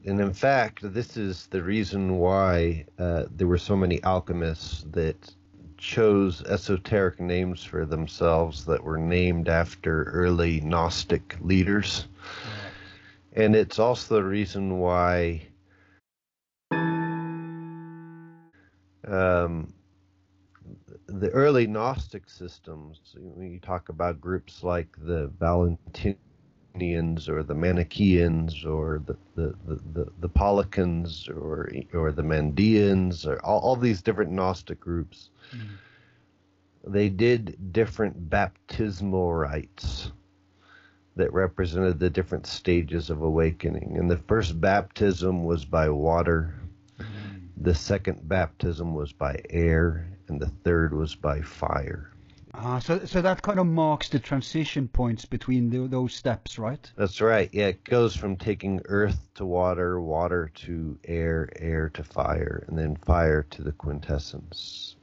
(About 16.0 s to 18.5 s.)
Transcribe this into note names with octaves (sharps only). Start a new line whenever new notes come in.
E3 A5 G#6 A6 D#7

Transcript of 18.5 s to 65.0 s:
um, the early Gnostic systems, when you talk about groups like the Valentinians or the Manichaeans or the, the, the, the, the Paulicians or, or the Mandeans or all, all these different Gnostic groups. Mm they did different baptismal rites that represented the different stages of awakening. And the first baptism was by water, the second baptism was by air, and the third was by fire. Ah, so so that kind of marks the transition points between the, those steps, right? That's right. Yeah, it goes from taking earth to water, water to air, air to fire, and then fire to the quintessence.